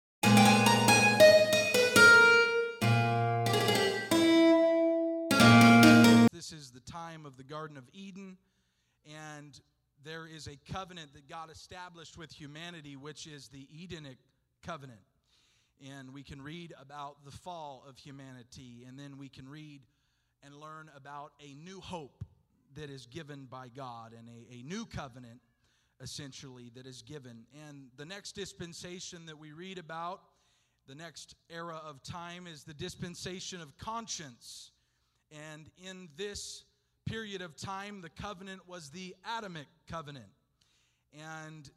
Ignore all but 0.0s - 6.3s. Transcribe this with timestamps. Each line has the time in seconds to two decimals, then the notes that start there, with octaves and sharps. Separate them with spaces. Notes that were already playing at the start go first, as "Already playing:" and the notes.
0.23 A#2 G#3 B3 G#5
0.37 G5
0.45 G#5
0.66 A#5
0.88 G#5
1.20 D#5
1.53 D#5
1.74 B4
1.96 A#4
2.82 A#2 A#3
3.46 G4
3.53 G#4
3.60 G4
3.68 G#4
3.75 G4
4.11 E4
5.31 C#4
5.40 A#2 A#3 D#4
5.61 C#4
5.83 D#4
6.04 A#4